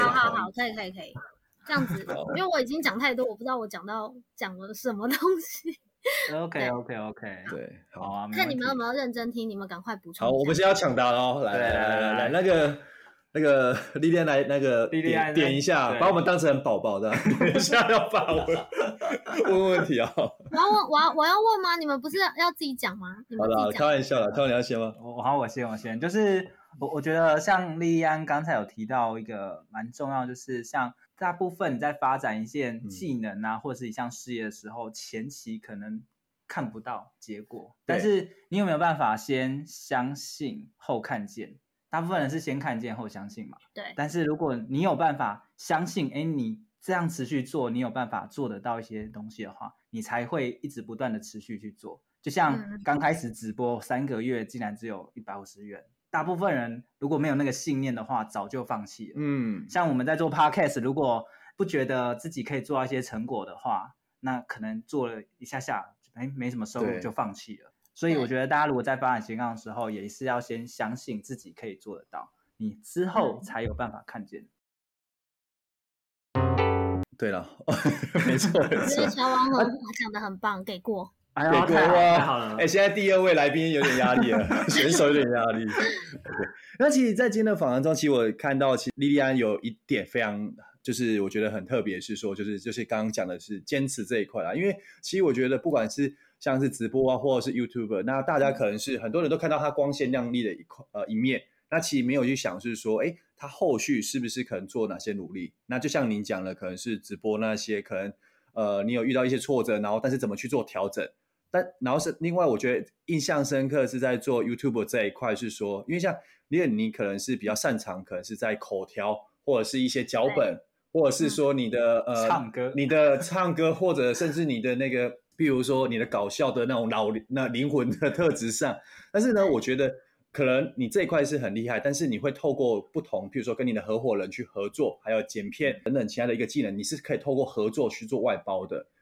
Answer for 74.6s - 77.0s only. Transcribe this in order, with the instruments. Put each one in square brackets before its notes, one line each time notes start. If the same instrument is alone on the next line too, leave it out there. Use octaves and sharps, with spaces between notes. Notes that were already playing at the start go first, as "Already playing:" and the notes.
[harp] F#2 G#4 [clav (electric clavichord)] C3
[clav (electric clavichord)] G4 A4 B4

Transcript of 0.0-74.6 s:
好好好，可以可以可以，这样子，因为我已经讲太多，我不知道我讲到讲了什么东西。OK OK OK，对，好啊。看你们有没有认真听，你们赶快补充。好，我们先要抢答哦，来来来来来，那个那个莉莉安来那个点点一下，把我们当成宝宝的，等一下要发问问问题啊。我要问，我要我要问吗？你们不是要自己讲吗？好了，开玩笑了，开玩笑先吗？我好，我先我先，就是我我觉得像莉莉安刚才有提到一个蛮重要，就是像。大部分你在发展一件技能啊，嗯、或者是一项事业的时候，前期可能看不到结果，但是你有没有办法先相信后看见？大部分人是先看见后相信嘛。对。但是如果你有办法相信，哎，你这样持续做，你有办法做得到一些东西的话，你才会一直不断的持续去做。就像刚开始直播三个月，竟然只有一百五十元。大部分人如果没有那个信念的话，早就放弃了。嗯，像我们在做 podcast，如果 不觉得自己可以做到一些成果的话，那可能做了一下下，哎，没什么收入就放弃了。所以我觉得大家如果在发展斜杠的时候，也是要先相信自己可以做得到，你之后才有办法看见。